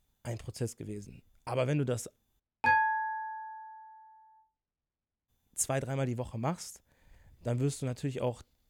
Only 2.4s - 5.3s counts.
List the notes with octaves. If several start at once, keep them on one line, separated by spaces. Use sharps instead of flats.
A5 G#6